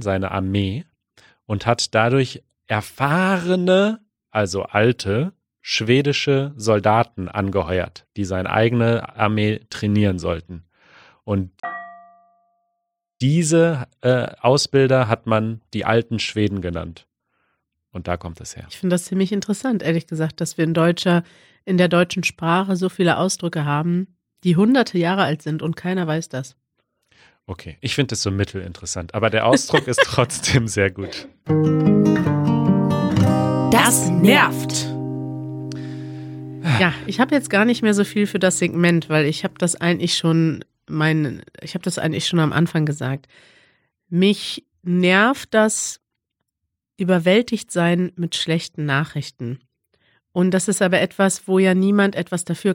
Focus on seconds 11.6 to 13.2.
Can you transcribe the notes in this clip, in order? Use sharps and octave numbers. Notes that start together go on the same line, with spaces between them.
F5 D6